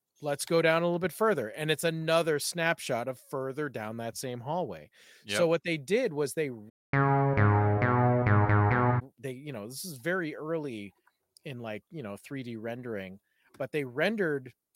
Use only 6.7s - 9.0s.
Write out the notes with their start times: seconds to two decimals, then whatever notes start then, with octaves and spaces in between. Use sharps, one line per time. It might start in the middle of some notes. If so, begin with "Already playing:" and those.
6.93 C#3
7.37 G#2
7.82 B2
8.26 G#2
8.49 G#2
8.71 B2